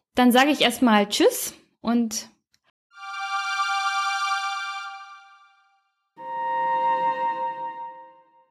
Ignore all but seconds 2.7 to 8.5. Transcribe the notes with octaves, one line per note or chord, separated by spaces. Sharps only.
G5 D6 F6
C5 A#5